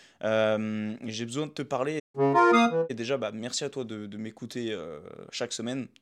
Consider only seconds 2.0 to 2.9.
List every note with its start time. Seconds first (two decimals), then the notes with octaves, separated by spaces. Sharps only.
2.17 C#3
2.34 F4 A#4
2.53 A#3 F5 D#6
2.70 E3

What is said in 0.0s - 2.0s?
euh, j'ai besoin de te parler.